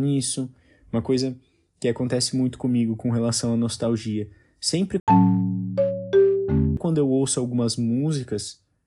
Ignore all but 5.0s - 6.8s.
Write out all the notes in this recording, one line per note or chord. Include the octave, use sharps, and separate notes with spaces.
A2 F#3 C#4 A5
C#5
G4
E2 D3 A3 C#4